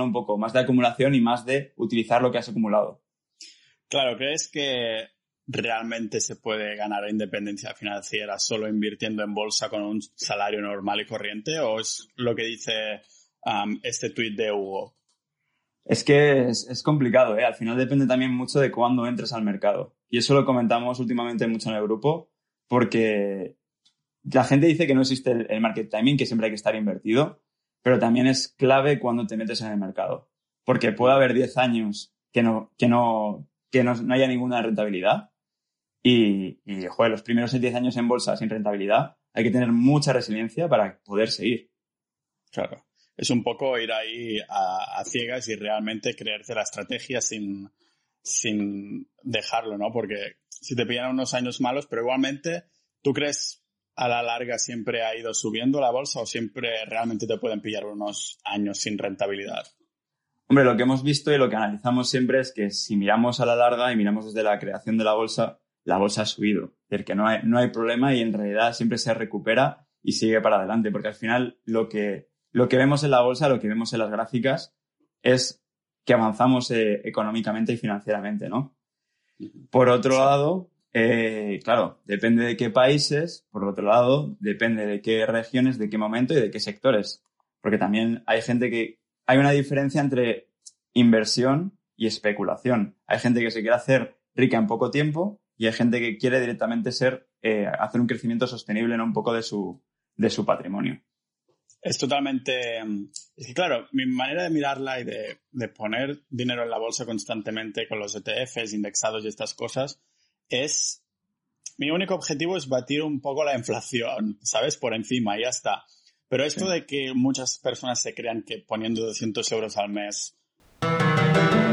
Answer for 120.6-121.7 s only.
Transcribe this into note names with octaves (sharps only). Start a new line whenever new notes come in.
E3
D#3 F#3
D#3 F#3
E3 G3
F#3 A3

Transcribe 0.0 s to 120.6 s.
Un poco, más de acumulación y más de utilizar lo que has acumulado. Claro, ¿crees que realmente se puede ganar independencia financiera solo invirtiendo en bolsa con un salario normal y corriente? ¿O es lo que dice este tweet de Hugo? Es que es, complicado, ¿eh? Al final depende también mucho de cuándo entres al mercado. Y eso lo comentamos últimamente mucho en el grupo, porque la gente dice que no existe el, market timing, que siempre hay que estar invertido, pero también es clave cuando te metes en el mercado. Porque puede haber 10 años que no, que no, que no, haya ninguna rentabilidad. Y, y, joder, los primeros 10 años en bolsa sin rentabilidad, hay que tener mucha resiliencia para poder seguir. Claro es un poco ir ahí a, ciegas y realmente creerse la estrategia sin, sin dejarlo, ¿no? Porque si te pillan unos años malos, pero igualmente, ¿tú crees a la larga siempre ha ido subiendo la bolsa o siempre realmente te pueden pillar unos años sin rentabilidad? Hombre, lo que hemos visto y lo que analizamos siempre es que si miramos a la larga y miramos desde la creación de la bolsa, la bolsa ha subido. Es decir, que no hay, no hay problema y en realidad siempre se recupera y sigue para adelante, porque al final lo que, lo que vemos en la bolsa, lo que vemos en las gráficas, es que avanzamos eh, económicamente y financieramente, ¿no? Por otro lado, eh, claro, depende de qué países, por otro lado, depende de qué regiones, de qué momento y de qué sectores. Porque también hay gente que hay una diferencia entre inversión y especulación. Hay gente que se quiere hacer rica en poco tiempo y hay gente que quiere directamente ser, eh, hacer un crecimiento sostenible en un poco de su, de su patrimonio. Es totalmente. Es que, claro, mi manera de mirarla y de, de, poner dinero en la bolsa constantemente con los ETFs, indexados y estas cosas, es. Mi único objetivo es batir un poco la inflación, ¿sabes? Por encima, y ya está. Pero esto de que muchas personas se crean que poniendo 200 euros al mes